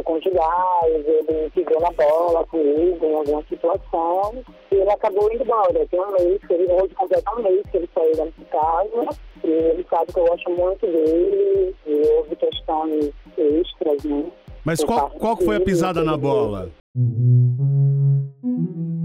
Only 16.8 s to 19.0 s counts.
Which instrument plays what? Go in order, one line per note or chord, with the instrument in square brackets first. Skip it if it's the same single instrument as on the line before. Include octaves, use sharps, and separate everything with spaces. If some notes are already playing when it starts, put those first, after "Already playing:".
[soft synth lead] B2
A2
B2
C#3
B3
E3
F#3
E3
E3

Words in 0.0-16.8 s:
conjugais, ele pisou na bola comigo em alguma situação, e ele acabou indo embora. Tem um mês, que ele hoje completa um mês que ele saiu da minha casa, e ele sabe que eu gosto muito dele, e houve questões extras, né? Mas qual, parte qual foi a pisada na bola,